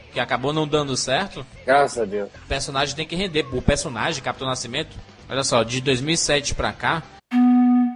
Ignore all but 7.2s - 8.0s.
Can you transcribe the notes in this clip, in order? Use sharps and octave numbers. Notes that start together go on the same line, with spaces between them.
B3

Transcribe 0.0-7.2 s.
Que acabou não dando certo. Graças a Deus. O personagem tem que render. O personagem, Capitão Nascimento, olha só, de 2007 pra cá,